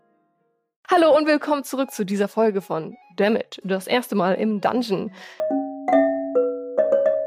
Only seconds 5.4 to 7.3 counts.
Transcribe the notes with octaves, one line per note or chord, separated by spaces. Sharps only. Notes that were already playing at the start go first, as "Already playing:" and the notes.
Already playing: D#5
C#4
F#5
C#4 E5
B4
C#5 D#5
C#5
D#5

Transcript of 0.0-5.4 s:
Hallo und willkommen zurück zu dieser Folge von Dammit. Das erste Mal im Dungeon.